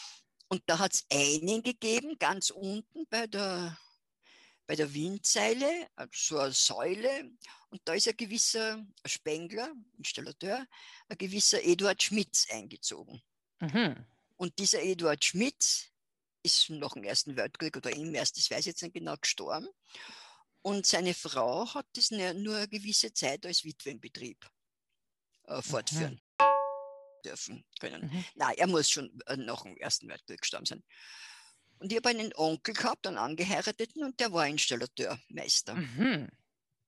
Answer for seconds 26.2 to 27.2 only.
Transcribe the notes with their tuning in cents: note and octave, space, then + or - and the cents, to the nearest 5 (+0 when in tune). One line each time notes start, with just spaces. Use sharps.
C#5 +0 A5 -5 C#6 +0